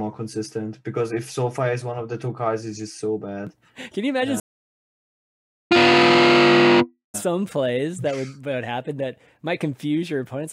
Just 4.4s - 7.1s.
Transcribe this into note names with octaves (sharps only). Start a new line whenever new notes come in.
B3 F4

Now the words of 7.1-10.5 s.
some plays that would that would happen that might confuse your opponents?